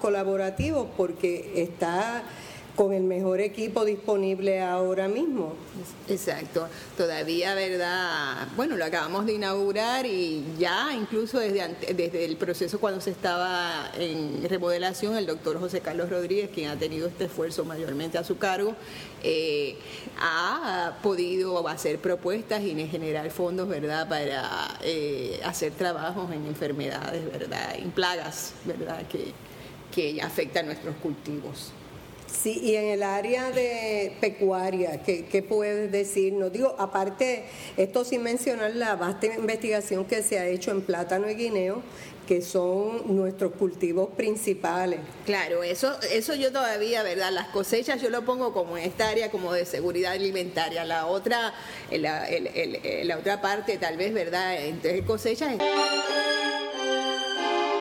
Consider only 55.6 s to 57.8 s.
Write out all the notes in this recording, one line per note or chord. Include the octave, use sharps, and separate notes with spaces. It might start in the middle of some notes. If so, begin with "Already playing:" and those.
Already playing: D4 G4
F6
D4 G#4 G#6
C4 G4 G6
D4 F4 G#4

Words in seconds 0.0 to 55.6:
colaborativos porque está con el mejor equipo disponible ahora mismo. Exacto, todavía, ¿verdad? Bueno, lo acabamos de inaugurar y ya incluso desde, desde el proceso cuando se estaba en remodelación, el doctor José Carlos Rodríguez, quien ha tenido este esfuerzo mayormente a su cargo, eh, ha podido hacer propuestas y generar fondos, ¿verdad?, para eh, hacer trabajos en enfermedades, ¿verdad?, en plagas, ¿verdad?, que, que afectan nuestros cultivos. Sí, y en el área de pecuaria, ¿qué, qué puedes decir? No digo, aparte, esto sin mencionar la vasta investigación que se ha hecho en plátano y guineo, que son nuestros cultivos principales. Claro, eso, eso yo todavía, ¿verdad? Las cosechas yo lo pongo como en esta área como de seguridad alimentaria. La otra, la, otra parte, tal vez, ¿verdad? Entre cosechas